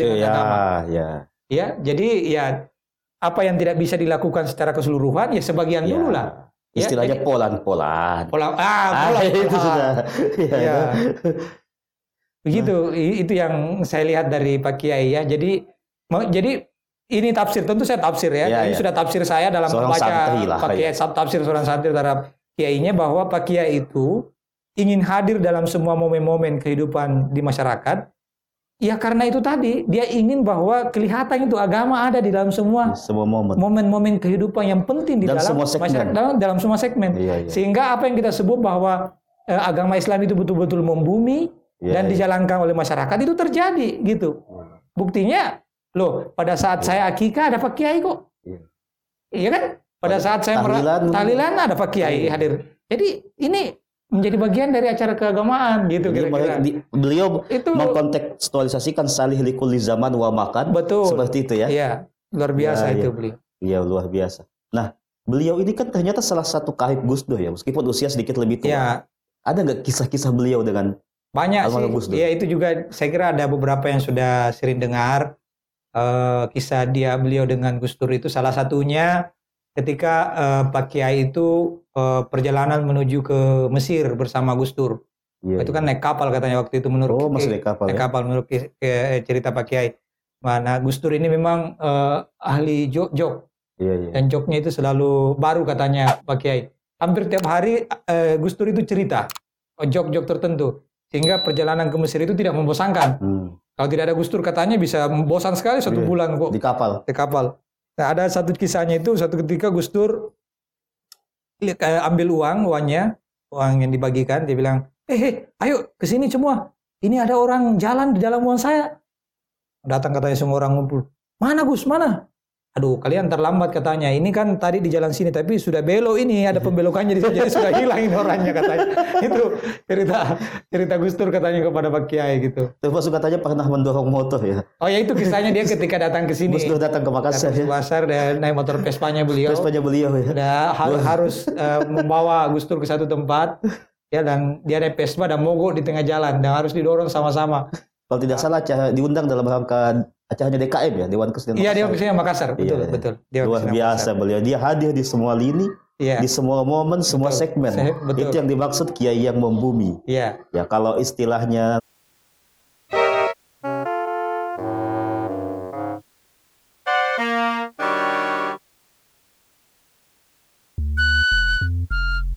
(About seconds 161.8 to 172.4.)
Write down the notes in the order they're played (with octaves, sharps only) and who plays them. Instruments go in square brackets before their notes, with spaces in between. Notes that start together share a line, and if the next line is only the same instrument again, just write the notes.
[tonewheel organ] G4 D#5 [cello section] A#4 C#5 E5
[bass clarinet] C3 [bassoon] C#4
[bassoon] F4 [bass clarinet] A4
[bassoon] F4
[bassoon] F#2 [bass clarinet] A2
[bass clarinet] G2
[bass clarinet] G#2 [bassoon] C#3
[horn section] C5 D5 F#5
A#3
D#3 G3 D4 F#4 G4 C#5
[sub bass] D2
[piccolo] F#6
[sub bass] F1
F2
[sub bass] F1 [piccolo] F6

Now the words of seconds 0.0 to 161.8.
dengan Iya, agama. iya. Ya, jadi ya apa yang tidak bisa dilakukan secara keseluruhan ya sebagian Iya. dulu lah. Ya, Istilahnya polan-polan. Pola ah, Ah, pola, itu pola. sudah. Iya. Ya. Begitu, itu yang saya lihat dari Pak Kiai ya. Jadi mau- jadi ini tafsir, tentu saya tafsir ya. Ya, ini ya. sudah tafsir saya dalam Seorang membaca Pak Kiai, ya. tafsir seorang santri terhadap Kiainya bahwa Pak Kiai itu ingin hadir dalam semua momen-momen kehidupan di masyarakat. Ya karena itu tadi, dia ingin bahwa kelihatan itu agama ada di dalam semua Semua momen. momen-momen kehidupan yang penting di Dan dalam semua segmen. masyarakat dalam, dalam semua segmen. Iya, iya. Sehingga apa yang kita sebut bahwa eh, agama Islam itu betul-betul membumi Iya, dan iya. dijalankan oleh masyarakat itu terjadi gitu. Buktinya, loh pada saat saya akikah ada Pak Kiai kok. Iya. Iya kan? Pada Pada saat saya tahlilan, tahlilan ada Pak Kiai Iya. hadir. Jadi ini menjadi bagian dari acara keagamaan gitu kira-kira. beliau Itu mengkontekstualisasikan salih likuli zaman wa makan. betul. Seperti itu ya. Iya, luar biasa Ya, itu iya. beliau. Iya, luar biasa. Nah, beliau ini kan ternyata salah satu karib Gus Dur ya, meskipun usia sedikit lebih tua. Ya, Ada nggak kisah-kisah beliau dengan Banyak sih. Gus Dur. Ya itu juga saya kira ada beberapa yang sudah sering dengar eh, kisah dia beliau dengan Gus Dur itu salah satunya ketika eh, Pak Kiai itu eh, perjalanan menuju ke Mesir bersama Gus Dur. Iya, Itu kan naik kapal katanya waktu itu menurut Oh, masih naik kapal naik ya? kapal menurut ke- cerita Pak Kiai. Mana Gus Dur ini memang eh, ahli jok-jok Iya, iya. dan joknya itu selalu baru katanya Pak Kiai. Hampir tiap hari eh, Gus Dur itu cerita oh, jok-jok tertentu sehingga perjalanan ke Mesir itu tidak membosankan. Hmm, Kalau tidak ada Gus Dur katanya bisa bosan sekali satu Iya, bulan kok di kapal. di kapal. Nah ada satu kisahnya itu satu ketika Gus Dur ambil uang uangnya uang yang dibagikan dia bilang eh eh, ayo ke sini semua. Ini ada orang jalan di dalam uang saya. Datang katanya semua orang ngumpul. Mana Gus? Mana aduh kalian terlambat katanya. Ini kan tadi di jalan sini tapi sudah belok ini. Ada pembelokannya di sini jadi sudah hilang ini orangnya katanya. Itu cerita cerita Gus Dur katanya kepada Pak Kiai gitu. Termasuk katanya pernah mendorong motor ya. oh ya itu kisahnya dia ketika datang ke sini. Gus Dur datang ke Makassar datang ke ya. pasar dan naik motor Vespanya beliau. Vespanya beliau ya. Udah ha- harus eh, membawa Gus Dur ke satu tempat. Ya dan dia naik Vespa dan mogok di tengah jalan. Dan harus didorong sama-sama. Kalau tidak salah diundang dalam rangka acaranya DKM ya, Dewan Kesenian Iya Makassar. ke sini Makassar, betul Iya, iya. betul. Dia Luar biasa Makassar. beliau. Dia hadir di semua lini, Iya, di semua momen, semua Betul. segmen. Se- betul. Itu yang dimaksud kiai yang membumi. iya. Ya kalau istilahnya